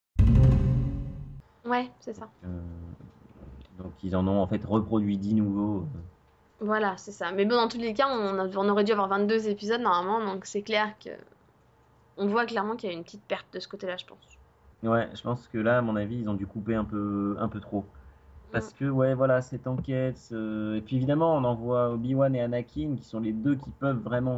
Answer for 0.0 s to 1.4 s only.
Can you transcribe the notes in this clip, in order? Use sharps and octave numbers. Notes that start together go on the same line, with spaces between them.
G#2
A#2
C3
F#2
C#3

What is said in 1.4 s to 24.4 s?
Ouais, c'est ça. Donc ils en ont en fait reproduit 10 nouveaux. Voilà, c'est ça. Mais bon, dans tous les cas, on, a- on aurait dû avoir 22 épisodes normalement, donc c'est clair que. On voit clairement qu'il y a une petite perte de ce côté-là, je pense. Ouais, je pense que là, à mon avis, ils ont dû couper un peu, un peu trop. Parce que, ouais, voilà, cette enquête. Et puis évidemment, on envoie Obi-Wan et Anakin, qui sont les deux qui peuvent vraiment